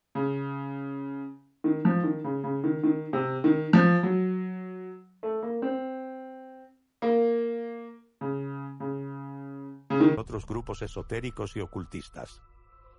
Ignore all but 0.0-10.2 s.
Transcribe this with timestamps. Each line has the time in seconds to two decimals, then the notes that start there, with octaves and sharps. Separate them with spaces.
0.15 C#3
1.64 D#3
1.85 F3
2.04 D#3
2.24 C#3
2.44 C#3
2.64 D#3
2.84 D#3
3.13 C3
3.44 D#3
3.73 F3
4.03 F#3
5.23 A3
5.43 A#3
5.62 C4
7.02 A#3
8.21 C#3
8.80 C#3
9.90 C#3
10.00 D#3